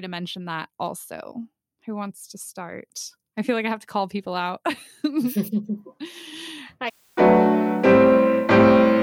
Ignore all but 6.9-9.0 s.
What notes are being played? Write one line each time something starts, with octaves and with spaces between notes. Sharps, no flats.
F#3 A3 D4 F#4 B4
A2 G3 C4 G4
A2 G3 C4 G4